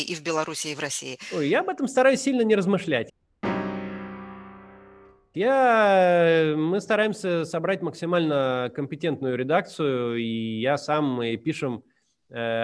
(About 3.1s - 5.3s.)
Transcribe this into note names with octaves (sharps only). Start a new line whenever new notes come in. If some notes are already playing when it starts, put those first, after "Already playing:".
C2 G2 C3 F#3 C4 D#4